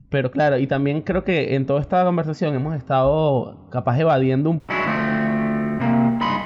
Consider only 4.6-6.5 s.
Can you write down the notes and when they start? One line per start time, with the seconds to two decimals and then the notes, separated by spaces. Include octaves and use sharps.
4.70 F#3 G#3 C#4 D4 E4
4.85 D2 F3 G#3 A3 C4
5.80 C3 A#3
6.21 C#2 G2 D#4 G#4 B5 C6